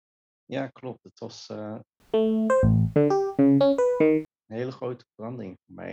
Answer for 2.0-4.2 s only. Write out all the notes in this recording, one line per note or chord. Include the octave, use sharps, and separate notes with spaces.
A3
C5
A1
D3
G4
C#3
C#4
B4
D#3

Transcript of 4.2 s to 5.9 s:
een hele grote verandering voor mij.